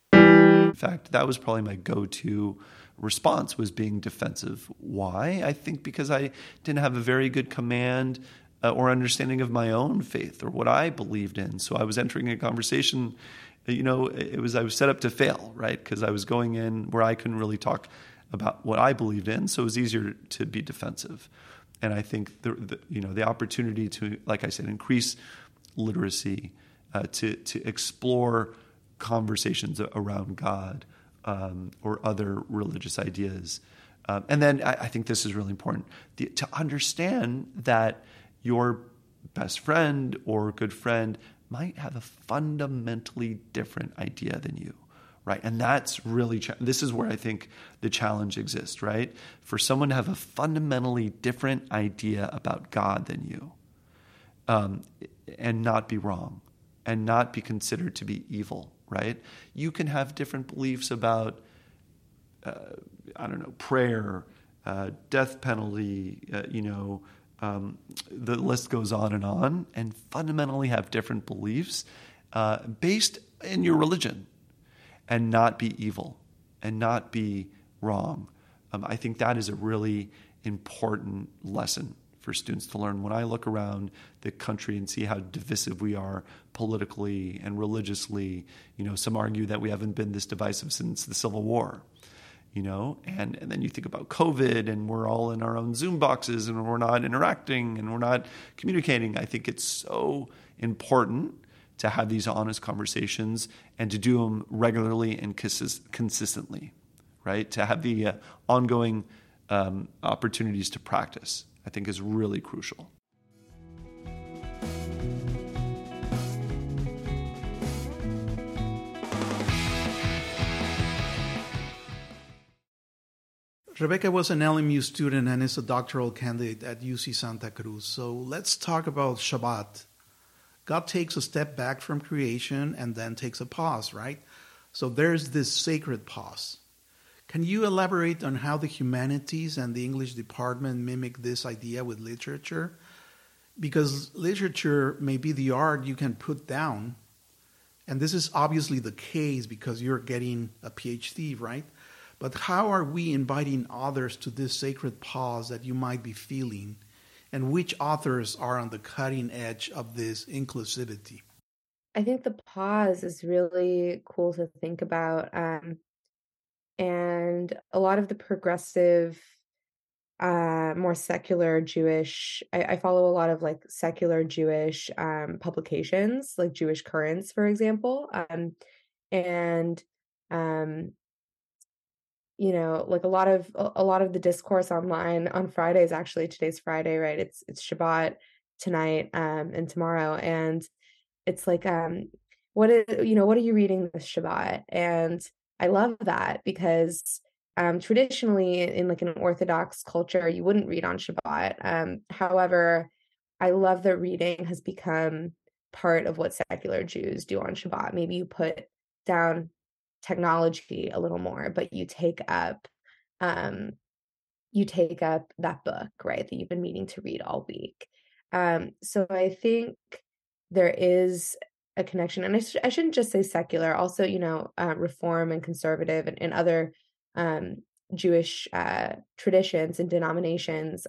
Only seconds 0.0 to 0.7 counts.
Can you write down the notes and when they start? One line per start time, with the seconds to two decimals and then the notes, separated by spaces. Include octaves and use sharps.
0.13 E3 G3